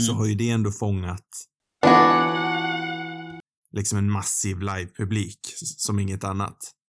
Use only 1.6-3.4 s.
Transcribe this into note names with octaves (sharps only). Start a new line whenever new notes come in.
E3 B3 D4 F4 F#4 C#5 F#5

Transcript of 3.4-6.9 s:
liksom en massiv livepublik som inget annat.